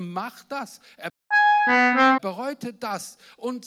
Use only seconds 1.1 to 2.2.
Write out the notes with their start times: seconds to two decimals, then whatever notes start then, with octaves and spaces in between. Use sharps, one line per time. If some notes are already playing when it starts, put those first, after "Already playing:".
1.31 G#5
1.68 B3
1.96 C4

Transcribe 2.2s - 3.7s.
bereute das. Und